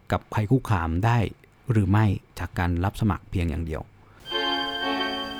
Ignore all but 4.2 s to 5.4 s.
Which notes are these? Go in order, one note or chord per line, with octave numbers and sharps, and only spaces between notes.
C#4 F4 A4 G6
A3 C#4 F#4 A4 G6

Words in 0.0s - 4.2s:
กับภัยคุกคามได้หรือไม่จากการรับสมัครเพียงอย่างเดียว